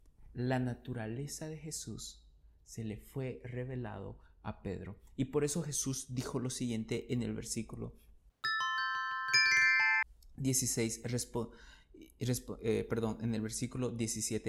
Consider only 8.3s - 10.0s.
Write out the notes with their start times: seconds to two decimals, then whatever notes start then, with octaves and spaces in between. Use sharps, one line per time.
8.44 E6 A6
8.60 C6
8.78 G6
8.95 C6
9.11 C6
9.28 G6
9.34 A6 D7
9.46 G6
9.51 C7
9.57 G6 A6
9.80 A5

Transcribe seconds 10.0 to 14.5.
16, eh, perdón, en el versículo 17.